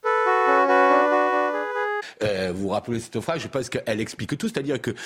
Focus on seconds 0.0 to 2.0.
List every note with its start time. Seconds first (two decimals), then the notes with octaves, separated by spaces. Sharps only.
0.04 A4 B4
0.26 F#4
0.47 C#4
0.68 F#4 B4
0.90 D4
1.11 F#4
1.32 D4
1.53 G#4
1.74 G#4